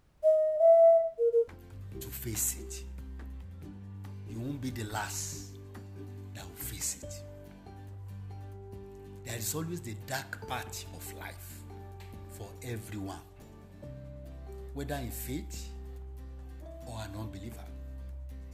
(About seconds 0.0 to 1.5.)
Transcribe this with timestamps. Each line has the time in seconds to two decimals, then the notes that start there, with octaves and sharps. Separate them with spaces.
0.23 D#5
0.59 E5
1.19 A#4
1.33 A#4